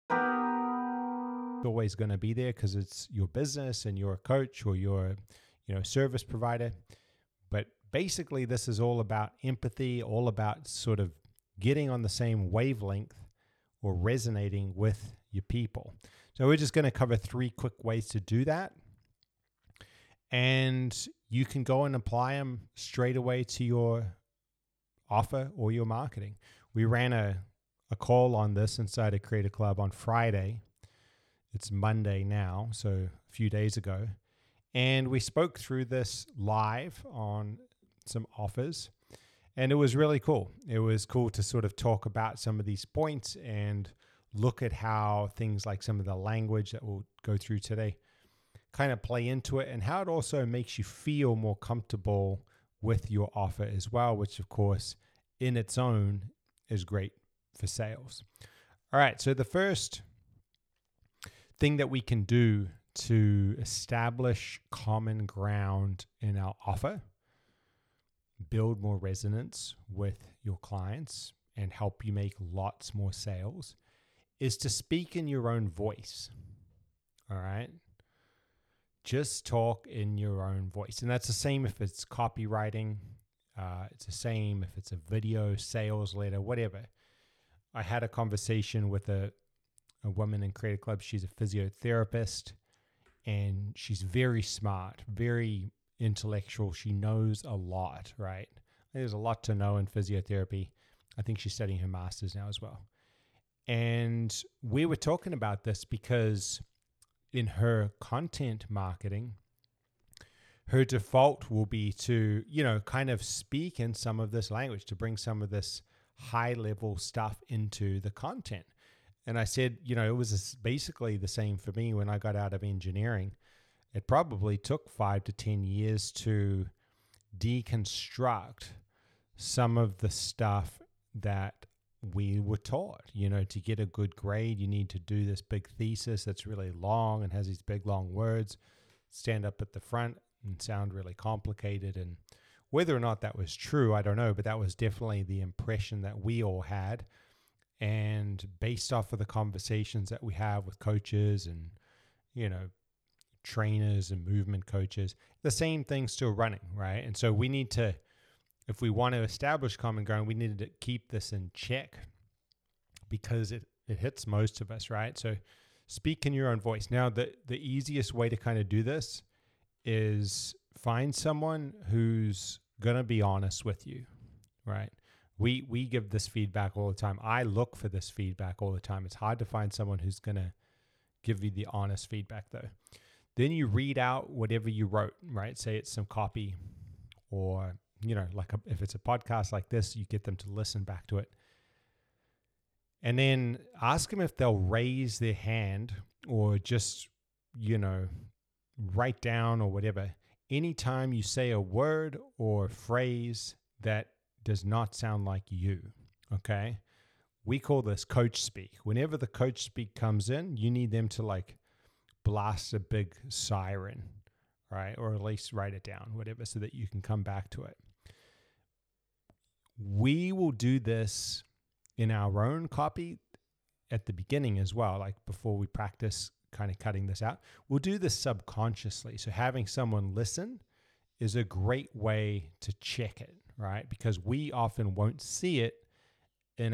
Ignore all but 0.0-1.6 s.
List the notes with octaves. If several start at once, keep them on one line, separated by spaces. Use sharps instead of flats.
B3 G4 A#4 B4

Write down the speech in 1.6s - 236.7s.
always going to be there because it's your business and you're a coach or you're, you know, service provider But basically, this is all about empathy, all about sort of getting on the same wavelength or resonating with your people. So, we're just going to cover three quick ways to do that. And you can go and apply them straight away to your offer or your marketing. We ran a, a call on this inside a Creator Club on Friday. It's Monday now, so a few days ago. And we spoke through this live on some offers. And it was really cool. It was cool to sort of talk about some of these points and look at how things like some of the language that we'll go through today kind of play into it and how it also makes you feel more comfortable with your offer as well, which, of course, in its own is great for sales. All right. So the first thing that we can do to establish common ground in our offer, build more resonance with your clients, and help you make lots more sales is to speak in your own voice. All right. Just talk in your own voice. And that's the same if it's copywriting, uh, it's the same if it's a video, sales letter, whatever. I had a conversation with a, a woman in Creator Club. She's a physiotherapist and she's very smart, very intellectual. She knows a lot, right? There's a lot to know in physiotherapy. I think she's studying her master's now as well. And we were talking about this because in her content marketing, her default will be to, you know, kind of speak in some of this language, to bring some of this high level stuff into the content. And I said, you know, it was basically the same for me when I got out of engineering. It probably took five to 10 years to deconstruct some of the stuff that we were taught. You know, to get a good grade, you need to do this big thesis that's really long and has these big, long words, stand up at the front and sound really complicated. And whether or not that was true, I don't know, but that was definitely the impression that we all had and based off of the conversations that we have with coaches and, you know, trainers and movement coaches, the same thing's still running, right? And so we need to, if we want to establish common ground, we need to keep this in check because it, it hits most of us, right? So speak in your own voice. Now, the, the easiest way to kind of do this is find someone who's going to be honest with you, right? we we give this feedback all the time. I look for this feedback all the time. It's hard to find someone who's going to give you the honest feedback though. Then you read out whatever you wrote, right? Say it's some copy or you know, like a, if it's a podcast like this, you get them to listen back to it. And then ask them if they'll raise their hand or just, you know, write down or whatever. Anytime you say a word or a phrase that does not sound like you. Okay. We call this coach speak. Whenever the coach speak comes in, you need them to like blast a big siren, right? Or at least write it down, whatever, so that you can come back to it. We will do this in our own copy at the beginning as well, like before we practice kind of cutting this out. We'll do this subconsciously. So having someone listen is a great way to check it right? Because we often won't see it in